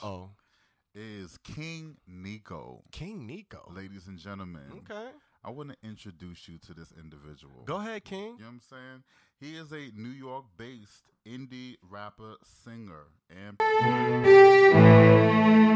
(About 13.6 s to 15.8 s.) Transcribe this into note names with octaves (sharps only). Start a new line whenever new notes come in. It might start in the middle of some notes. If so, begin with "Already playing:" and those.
Already playing: A4
B2
G4
A2 E3 A3